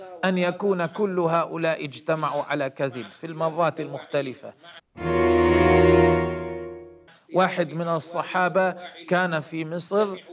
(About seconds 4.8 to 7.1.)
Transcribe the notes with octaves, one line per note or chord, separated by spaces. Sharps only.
E2 D#3 F4 F#4 A#4 C#5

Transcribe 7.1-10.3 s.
واحد من الصحابة كان في مصر